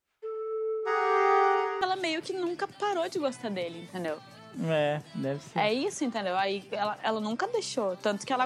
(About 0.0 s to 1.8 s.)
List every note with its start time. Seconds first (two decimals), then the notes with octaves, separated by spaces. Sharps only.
0.22 A4
0.86 G4 G#4 F#5 A#5